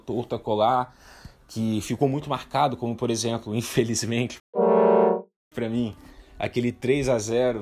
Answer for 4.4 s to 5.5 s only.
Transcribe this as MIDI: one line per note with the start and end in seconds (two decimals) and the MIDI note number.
4.56 5.15 54
4.56 5.15 55
4.56 5.15 57
4.56 5.15 66
4.56 5.15 68
4.56 5.15 70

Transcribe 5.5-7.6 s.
para mim, aquele 3 a 0